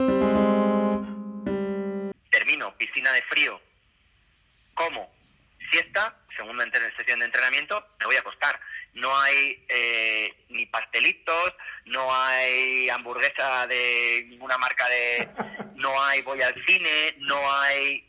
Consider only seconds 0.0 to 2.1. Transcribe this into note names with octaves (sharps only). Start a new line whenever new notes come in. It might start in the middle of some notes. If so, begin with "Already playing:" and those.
Already playing: C4
G3
G#3
G#3
G3